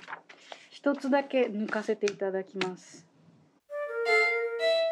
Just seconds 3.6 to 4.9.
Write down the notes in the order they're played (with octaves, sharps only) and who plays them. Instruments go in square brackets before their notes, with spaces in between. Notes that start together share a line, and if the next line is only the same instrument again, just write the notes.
[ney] D5
A#4
[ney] A4 [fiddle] F5
[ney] A#4
A#4
[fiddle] E5